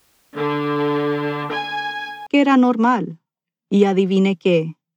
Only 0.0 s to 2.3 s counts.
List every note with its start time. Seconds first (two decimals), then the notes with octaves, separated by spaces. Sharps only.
0.35 D3
1.53 G#5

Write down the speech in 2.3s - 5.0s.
que era normal. Y adivine qué,